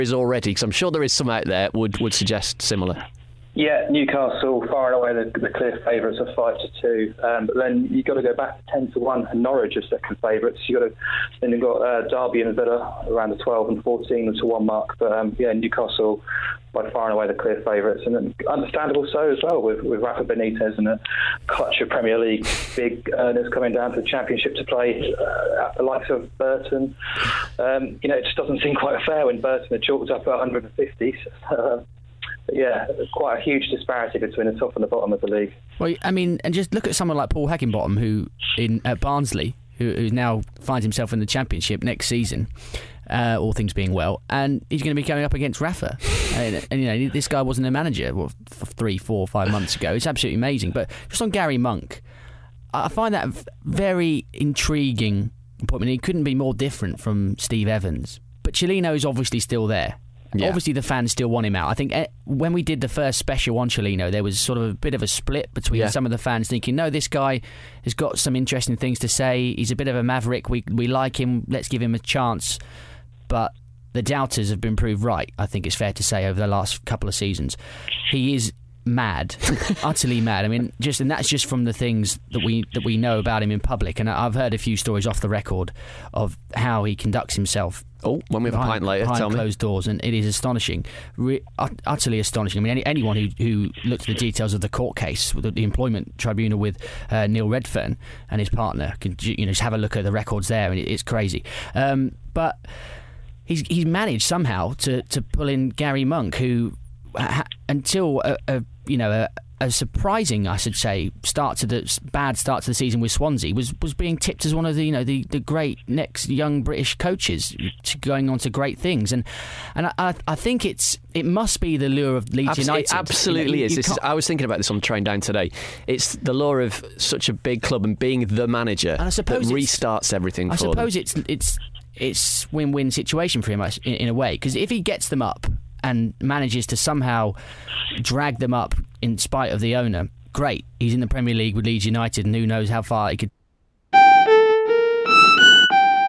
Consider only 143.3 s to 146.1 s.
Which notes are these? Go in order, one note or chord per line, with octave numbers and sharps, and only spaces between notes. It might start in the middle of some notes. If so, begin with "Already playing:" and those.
G5
A4
A#4
E6
F#6
G5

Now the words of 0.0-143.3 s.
is already, because I'm sure there is some out there, would would suggest similar. Yeah, Newcastle far and away the, the clear favourites of five to two. Um, but then you've got to go back to ten to one, and Norwich are second favourites. You got to then you've got uh, Derby and Villa around the twelve and fourteen to one mark. But um, yeah, Newcastle by far and away the clear favourites, and understandable so as well with with Rafa Benitez and a clutch of Premier League big earners coming down to the Championship to play uh, at the likes of Burton. Um, you know, it just doesn't seem quite fair when Burton are chalked up at 150. So, but yeah, quite a huge disparity between the top and the bottom of the league. Well, I mean, and just look at someone like Paul Heckingbottom, who in at Barnsley, who, who now finds himself in the Championship next season, uh, all things being well, and he's going to be going up against Rafa. and, and, you know, this guy wasn't a manager what, three, four, five months ago. It's absolutely amazing. But just on Gary Monk, I I find that very intriguing appointment. He couldn't be more different from Steve Evans. But Cellino is obviously still there. Obviously, the fans still want him out. I think eh, when we did the first special on Cellino, there was sort of a bit of a split between Yeah. some of the fans thinking, no, this guy has got some interesting things to say. He's a bit of a maverick. We, we like him. Let's give him a chance. But the doubters have been proved right, I think it's fair to say, over the last couple of seasons. He is mad, utterly mad. I mean, just and that's just from the things that we that we know about him in public. And I've heard a few stories off the record of how he conducts himself. Oh, when we have a behind, pint later, behind tell me. closed doors, and it is astonishing, Re- utterly astonishing. I mean, any, anyone who who looked at the details of the court case, the, the employment tribunal with uh, Neil Redfern and his partner, can you know just have a look at the records there, and it, it's crazy. Um, but he's he's managed somehow to to pull in Gary Monk, who until a, a you know a, a surprising, I should say, start to the bad start to the season with Swansea was was being tipped as one of the you know the, the great next young British coaches to going on to great things, and and I, I, think it's it must be the lure of Leeds Abs- United. It absolutely You know, you- is. you This is. I was thinking about this on the train down today. It's the law of such a big club and being the manager And I suppose that restarts everything I for them. suppose it's it's it's win-win situation for him in, in a way because if he gets them up and manages to somehow drag them up in spite of the owner, great. He's in the Premier League with Leeds United, and who knows how far he could